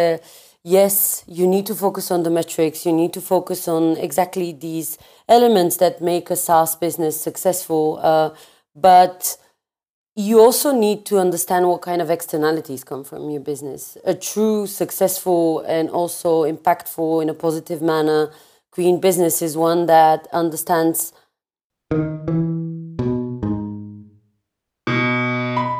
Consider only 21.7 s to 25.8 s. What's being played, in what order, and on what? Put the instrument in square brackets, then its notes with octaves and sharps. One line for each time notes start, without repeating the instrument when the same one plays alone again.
[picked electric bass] D#3
E3
B2
G#2
[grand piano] B2
B5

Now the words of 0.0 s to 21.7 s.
Uh, yes, you need to focus on the metrics. You need to focus on exactly these elements that make a SaaS business successful. Uh, but you also need to understand what kind of externalities come from your business. A true, successful, and also impactful in a positive manner green business is one that understands